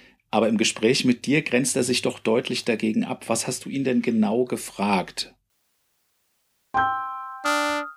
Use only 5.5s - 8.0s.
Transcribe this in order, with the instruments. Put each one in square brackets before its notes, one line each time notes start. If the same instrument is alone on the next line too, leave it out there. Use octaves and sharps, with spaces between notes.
[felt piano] G5 G6 [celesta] C6 E6
[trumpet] D4 [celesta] D#6 F6